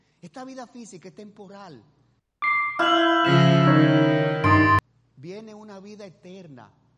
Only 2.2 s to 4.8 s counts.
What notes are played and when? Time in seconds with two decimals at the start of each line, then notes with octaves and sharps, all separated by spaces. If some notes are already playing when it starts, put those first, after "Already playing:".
2.42 D6 C7
2.79 E4 F5 F6 G6 F#7
3.25 C#3 F3 A#6 B6 E7
3.67 D#3 D#4 C#5
4.44 G2 D#4 C6 D#6 A6 D7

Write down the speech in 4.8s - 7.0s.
Viene una vida eterna,